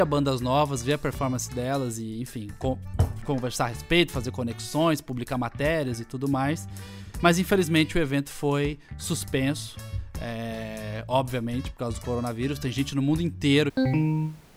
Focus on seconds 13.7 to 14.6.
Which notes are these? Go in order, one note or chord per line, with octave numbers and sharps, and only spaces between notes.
C4
C3
D#3